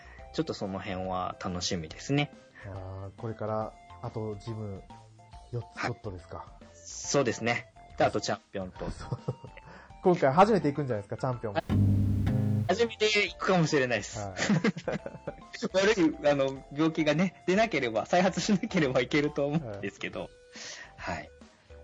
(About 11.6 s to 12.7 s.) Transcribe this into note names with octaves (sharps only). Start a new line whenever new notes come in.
G1 C#2
G#2 C3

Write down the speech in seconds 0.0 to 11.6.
ちょっとその辺は楽しみですね。あーこれから、あとジム 4つちょっとですか？そうですね。であとチャンピオンと。今回初めて行くんじゃないですか、チャンピオンも。